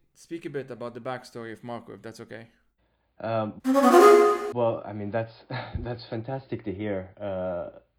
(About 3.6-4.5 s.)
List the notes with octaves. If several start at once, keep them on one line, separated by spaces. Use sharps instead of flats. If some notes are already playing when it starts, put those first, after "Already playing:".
C4
C#4
B3
F4
G#4